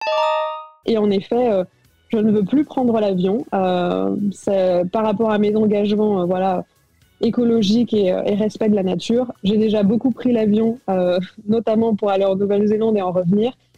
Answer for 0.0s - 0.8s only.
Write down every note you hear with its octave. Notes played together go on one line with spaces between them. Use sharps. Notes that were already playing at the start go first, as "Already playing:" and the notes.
A5
D#5
D6
A#5
D#6